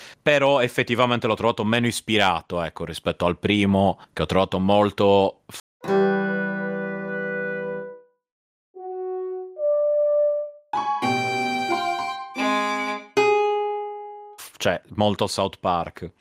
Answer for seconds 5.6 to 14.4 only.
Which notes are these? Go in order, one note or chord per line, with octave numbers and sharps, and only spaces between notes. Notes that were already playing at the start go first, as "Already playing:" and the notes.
E2 G3 B4
F#4
D5
G#5 B5 C#6
A1 B2 G5
F4 F5 C6
C6
G#3 C4 D6
G#4